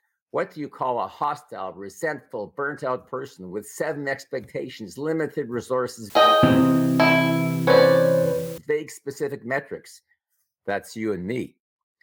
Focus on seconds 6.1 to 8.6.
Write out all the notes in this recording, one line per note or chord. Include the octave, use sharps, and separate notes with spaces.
G#4 D#5 G5
C3 E3 C4
E4
C#4 B4 C5 D5